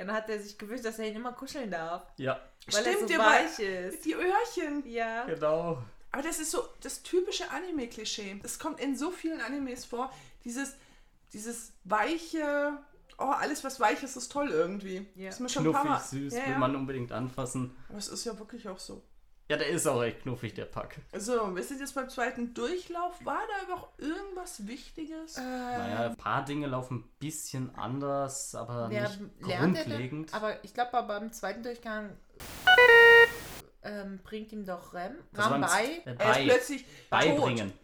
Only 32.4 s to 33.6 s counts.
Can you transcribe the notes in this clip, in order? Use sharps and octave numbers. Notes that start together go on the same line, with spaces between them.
F#5
B4
A#4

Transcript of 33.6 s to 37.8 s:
ähm, bringt ihm doch Rem, Also Ram beim- bei. äh, er ist bei, plötzlich beibringen, tot.